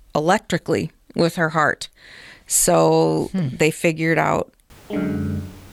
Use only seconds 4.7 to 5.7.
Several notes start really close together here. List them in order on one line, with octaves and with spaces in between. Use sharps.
G#3 D3 F#2